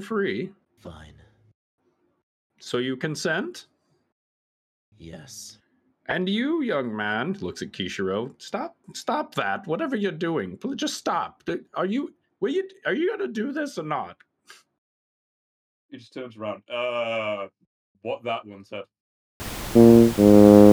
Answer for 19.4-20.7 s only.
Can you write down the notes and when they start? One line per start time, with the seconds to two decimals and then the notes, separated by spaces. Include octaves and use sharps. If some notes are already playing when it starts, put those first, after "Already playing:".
19.75 A#2
20.18 G#2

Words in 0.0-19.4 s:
free. Fine. So you consent? Yes. And you, young man, looks at Kishiro. Stop! Stop that! Whatever you're doing, just stop. Are you? Will you? Are you gonna do this or not? He just turns around. Uh, what that one said.